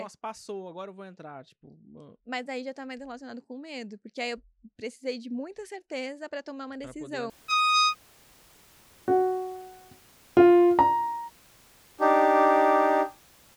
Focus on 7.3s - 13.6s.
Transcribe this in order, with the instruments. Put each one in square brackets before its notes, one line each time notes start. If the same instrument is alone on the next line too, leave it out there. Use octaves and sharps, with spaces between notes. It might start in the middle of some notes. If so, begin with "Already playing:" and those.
[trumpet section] D#6
[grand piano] F#4
F4
A#5
[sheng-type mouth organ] D4 D#4 G4